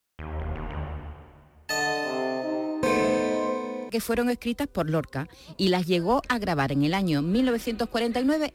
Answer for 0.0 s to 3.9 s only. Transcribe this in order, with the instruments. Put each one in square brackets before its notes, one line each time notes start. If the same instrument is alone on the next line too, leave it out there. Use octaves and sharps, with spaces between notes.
[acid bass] D#2
E1
D#2
D2
[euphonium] D3 [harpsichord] D#5 A5
[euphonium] C3
D#4
[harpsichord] A3 B3 [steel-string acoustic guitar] C5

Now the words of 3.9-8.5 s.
que fueron escritas por Lorca y las llegó a grabar en el año 1949